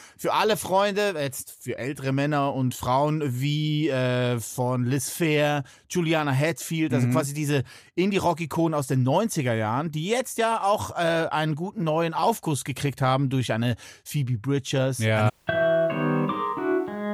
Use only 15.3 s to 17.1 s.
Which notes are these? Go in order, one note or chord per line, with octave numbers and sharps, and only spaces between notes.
E3 F#4 E5 G6
D#3 G3 B3 C5 C#5
G#4 A#4 C6 D6
D4 E4 F#4
G#3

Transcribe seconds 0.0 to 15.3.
Für alle Freunde, jetzt für ältere Männer und Frauen wie äh, von Liz Fair, Juliana Hatfield, also quasi diese Indie-Rock-Ikonen aus den 90er Jahren, die jetzt ja auch äh, einen guten neuen Aufguss gekriegt haben durch eine Phoebe Bridgers, Ja.